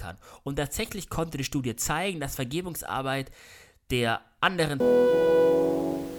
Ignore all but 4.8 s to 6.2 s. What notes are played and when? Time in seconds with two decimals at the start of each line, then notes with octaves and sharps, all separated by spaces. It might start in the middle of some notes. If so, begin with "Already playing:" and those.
Already playing: E2 B2 G#3 B3 B4
5.07 F#2 C#3 E3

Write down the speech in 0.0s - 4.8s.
kann. Und tatsächlich konnte die Studie zeigen, dass Vergebungsarbeit der anderen